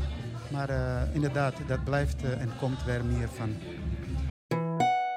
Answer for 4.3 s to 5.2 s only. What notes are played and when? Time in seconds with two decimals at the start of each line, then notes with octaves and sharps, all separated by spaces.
4.51 E3
4.80 F#5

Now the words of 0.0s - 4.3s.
Maar inderdaad, dat blijft en komt weer meer van.